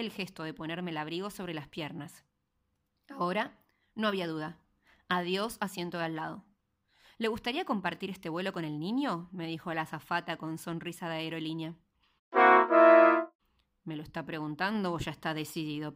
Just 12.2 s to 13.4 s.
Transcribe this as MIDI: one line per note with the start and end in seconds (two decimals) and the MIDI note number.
12.35 12.60 58
12.35 12.60 60
12.35 12.60 64
12.35 12.60 66
12.70 13.18 58
12.70 13.18 64
12.70 13.18 65
12.70 13.18 75
12.70 13.18 76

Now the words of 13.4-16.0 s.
¿Me lo está preguntando o ya está decidido?